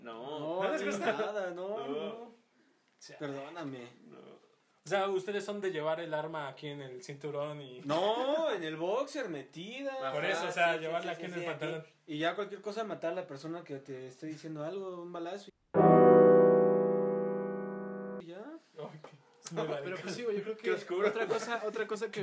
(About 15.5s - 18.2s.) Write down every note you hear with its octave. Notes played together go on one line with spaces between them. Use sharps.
E3 G3 B3 D#4 F#4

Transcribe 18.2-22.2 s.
y ya. Ay, qué- Es muy Pero pues sí, yo creo que otra cosa, otra cosa que